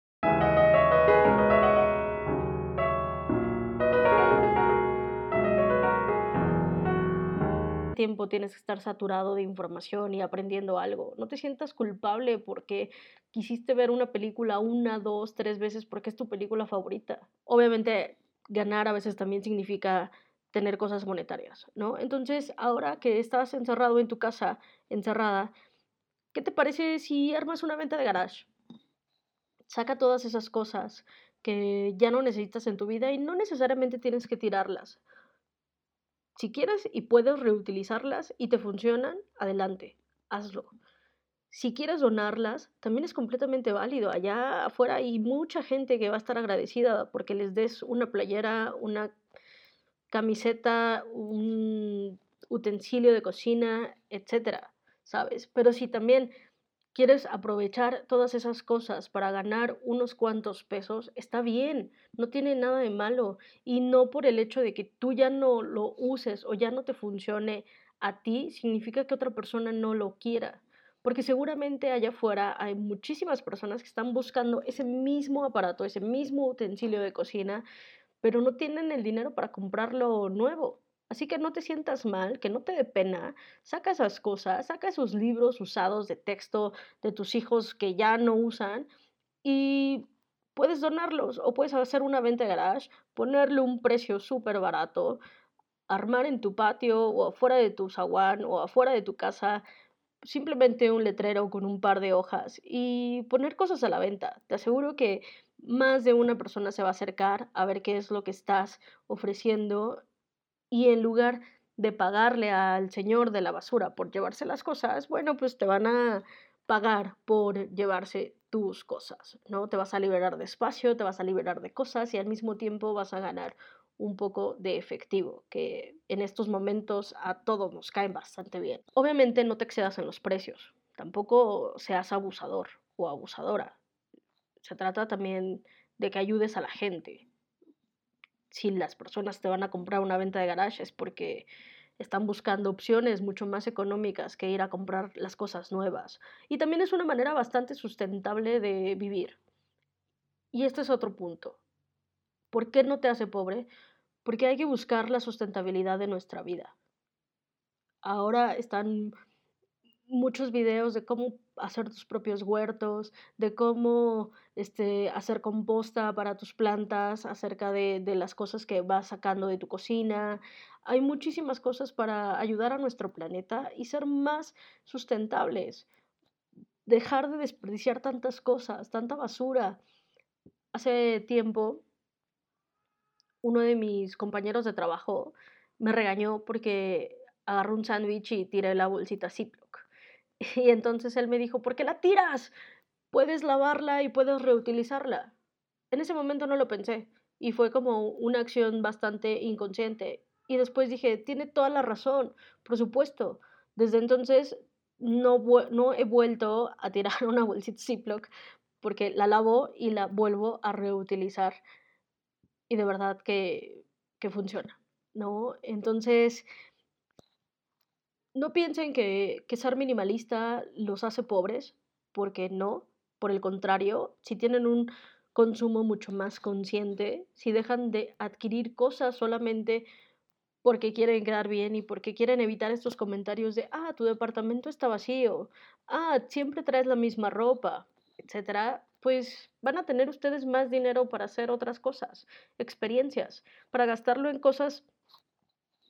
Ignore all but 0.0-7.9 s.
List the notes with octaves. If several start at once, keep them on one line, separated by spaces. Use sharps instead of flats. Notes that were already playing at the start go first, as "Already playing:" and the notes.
D#2 C#3 E3 G#3 E5 G#5
D#5 F#5
D#5 F#5
C#5 E5
B4 D#5
G#4 B4
C#2 B2 G#3 A#4 C#5
B4 D#5
C#5 E5
D#5 F#5
D#5 F#5
D#2 C#3 F#3
C#5 E5
B1 A#2 F#3
B4 D#5
B4 D#5
A#4 C#5
G#4
F#4 A#4
C#2 B2 G#3 G#4
G#4
F#4 A#4
G#4
C#2 B2 F#3 E5
D#5
C#5
B4
F#4 A#4
G#4
F#1 E2 B2
F#4
D#2 D#3 G#3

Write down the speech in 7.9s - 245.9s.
tiempo tienes que estar saturado de información y aprendiendo algo. No te sientas culpable porque quisiste ver una película una, dos, tres veces porque es tu película favorita. Obviamente, ganar a veces también significa tener cosas monetarias, ¿no? Entonces, ahora que estás encerrado en tu casa, encerrada, ¿qué te parece si armas una venta de garage? Saca todas esas cosas que ya no necesitas en tu vida y no necesariamente tienes que tirarlas. Si quieres y puedes reutilizarlas y te funcionan, adelante, hazlo. Si quieres donarlas, también es completamente válido. Allá afuera hay mucha gente que va a estar agradecida porque les des una playera, una camiseta, un utensilio de cocina, etcétera, ¿sabes? Pero si también quieres aprovechar todas esas cosas para ganar unos cuantos pesos, está bien, no tiene nada de malo. Y no por el hecho de que tú ya no lo uses o ya no te funcione a ti, significa que otra persona no lo quiera. Porque seguramente allá afuera hay muchísimas personas que están buscando ese mismo aparato, ese mismo utensilio de cocina, pero no tienen el dinero para comprarlo nuevo. Así que no te sientas mal, que no te dé pena, saca esas cosas, saca esos libros usados de texto de tus hijos que ya no usan y puedes donarlos o puedes hacer una venta garage, ponerle un precio súper barato, armar en tu patio o afuera de tu zaguán o afuera de tu casa simplemente un letrero con un par de hojas y poner cosas a la venta. Te aseguro que más de una persona se va a acercar a ver qué es lo que estás ofreciendo y en lugar de pagarle al señor de la basura por llevarse las cosas, bueno, pues te van a pagar por llevarse tus cosas, ¿no? Te vas a liberar de espacio, te vas a liberar de cosas y al mismo tiempo vas a ganar un poco de efectivo, que en estos momentos a todos nos caen bastante bien. Obviamente no te excedas en los precios, tampoco seas abusador o abusadora. Se trata también de que ayudes a la gente, si las personas te van a comprar una venta de garage es porque están buscando opciones mucho más económicas que ir a comprar las cosas nuevas. Y también es una manera bastante sustentable de vivir. Y este es otro punto. ¿Por qué no te hace pobre? Porque hay que buscar la sustentabilidad de nuestra vida. Ahora están muchos videos de cómo hacer tus propios huertos, de cómo este, hacer composta para tus plantas, acerca de, de las cosas que vas sacando de tu cocina. Hay muchísimas cosas para ayudar a nuestro planeta y ser más sustentables. Dejar de desperdiciar tantas cosas, tanta basura. Hace tiempo, uno de mis compañeros de trabajo me regañó porque agarró un sándwich y tiré la bolsita Ziploc. Y entonces él me dijo, ¿por qué la tiras? Puedes lavarla y puedes reutilizarla. En ese momento no lo pensé y fue como una acción bastante inconsciente. Y después dije, tiene toda la razón, por supuesto. Desde entonces no, no he vuelto a tirar una bolsita Ziploc porque la lavo y la vuelvo a reutilizar. Y de verdad que, que funciona, ¿no? Entonces, no piensen que, ser minimalista los hace pobres, porque no. Por el contrario, si tienen un consumo mucho más consciente, si dejan de adquirir cosas solamente porque quieren quedar bien y porque quieren evitar estos comentarios de, ah, tu departamento está vacío, ah, siempre traes la misma ropa, etcétera, pues van a tener ustedes más dinero para hacer otras cosas, experiencias, para gastarlo en cosas